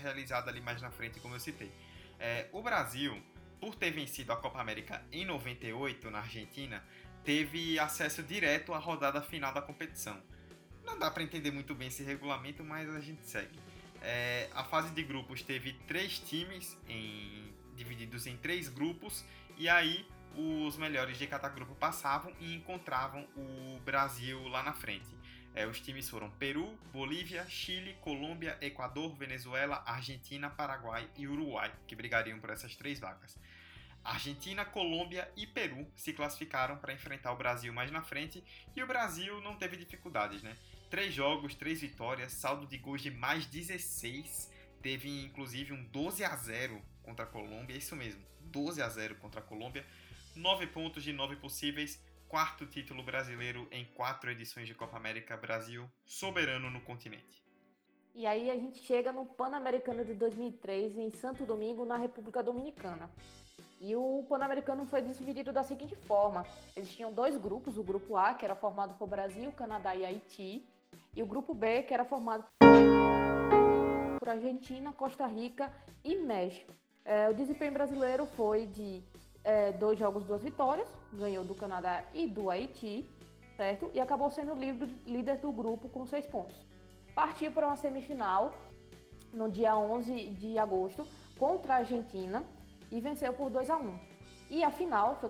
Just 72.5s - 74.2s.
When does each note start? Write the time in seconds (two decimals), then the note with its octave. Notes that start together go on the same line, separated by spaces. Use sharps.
72.61 C#2 C#3 G#3 C#4 A#4
73.51 G#4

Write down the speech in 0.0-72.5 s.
realizada ali mais na frente, como eu citei. É, o Brasil, por ter vencido a Copa América em 98 na Argentina, teve acesso direto à rodada final da competição. Não dá para entender muito bem esse regulamento, mas a gente segue. É, a fase de grupos teve três times em, divididos em três grupos e aí os melhores de cada grupo passavam e encontravam o Brasil lá na frente. É, os times foram Peru, Bolívia, Chile, Colômbia, Equador, Venezuela, Argentina, Paraguai e Uruguai, que brigariam por essas três vagas. Argentina, Colômbia e Peru se classificaram para enfrentar o Brasil mais na frente e o Brasil não teve dificuldades, né? Três jogos, três vitórias, saldo de gols de mais 16. Teve inclusive um 12 a 0 contra a Colômbia, é isso mesmo, 12 a 0 contra a Colômbia. 9 pontos de 9 possíveis, quarto título brasileiro em quatro edições de Copa América Brasil, soberano no continente. E aí a gente chega no Pan-Americano de 2003 em Santo Domingo, na República Dominicana. E o Pan-Americano foi dividido da seguinte forma: eles tinham dois grupos, o grupo A, que era formado por Brasil, Canadá e Haiti, e o grupo B, que era formado